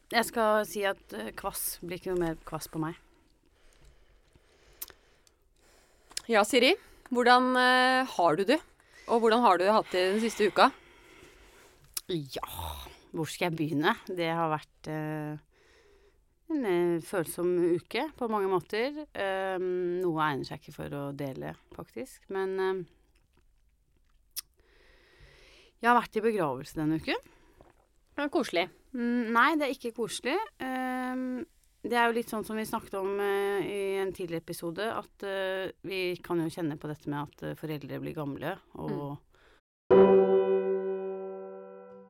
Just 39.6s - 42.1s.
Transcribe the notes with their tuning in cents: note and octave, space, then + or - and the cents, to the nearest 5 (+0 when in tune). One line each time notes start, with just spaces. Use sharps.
G3 -45 G4 -20 B4 +0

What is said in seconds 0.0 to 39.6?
Jeg skal si at uh, kvass blir ikke noe mer kvass på meg. Ja, Siri. Hvordan uh, har du det? Og hvordan har du hatt det den siste uka? Ja, hvor skal jeg begynne? Det har vært øh, en øh, følsom uke på mange måter. Um, noe egner seg ikke for å dele, faktisk. Men jeg har vært i begravelse denne uken. Det er koselig. Mm, nei, det er ikke koselig. Det er jo litt sånn som vi snakket om eh, i en tidligere episode, at eh, vi kan jo kjenne på dette med at eh, foreldre blir gamle, og